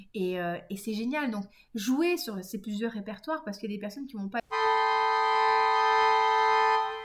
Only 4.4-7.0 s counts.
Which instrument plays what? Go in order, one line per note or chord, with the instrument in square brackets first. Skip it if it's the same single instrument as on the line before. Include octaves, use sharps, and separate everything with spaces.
[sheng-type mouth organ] A4 G5 B5 C6 D#6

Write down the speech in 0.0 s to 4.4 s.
Et, euh, et c'est génial. Donc jouer sur ces plusieurs répertoires parce qu'il y a des personnes qui vont pas